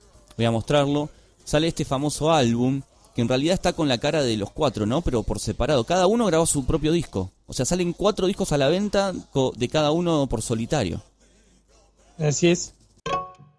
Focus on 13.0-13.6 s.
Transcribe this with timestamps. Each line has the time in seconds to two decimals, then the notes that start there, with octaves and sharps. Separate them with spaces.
13.06 C5
13.10 C#5
13.13 F#4